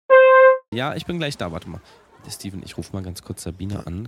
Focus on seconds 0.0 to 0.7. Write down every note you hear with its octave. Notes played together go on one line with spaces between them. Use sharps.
C5